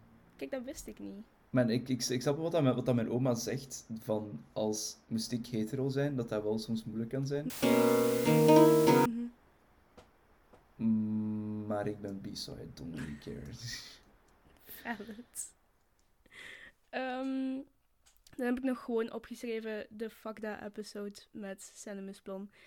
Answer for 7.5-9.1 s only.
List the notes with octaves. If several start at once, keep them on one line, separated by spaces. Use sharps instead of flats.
B2 A#3 C#4
D#3 A#3
D#4
E4
C#3 F#3 B3 A#4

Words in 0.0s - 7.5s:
Kijk, dat wist ik niet. Maar ik, ik, ik snap wat, dat, mijn- wat dat mijn oma zegt, van als moest ik hetero zijn, dat dat wel soms moeilijk kan zijn.